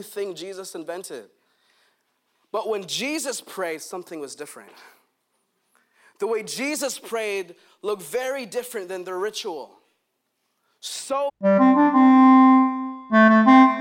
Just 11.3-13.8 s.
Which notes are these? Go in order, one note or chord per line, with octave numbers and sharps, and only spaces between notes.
G3
C4
D4
C4
A3
A3
C4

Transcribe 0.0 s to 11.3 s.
thing Jesus invented. But when Jesus prayed, something was different. The way Jesus prayed looked very different than the ritual. So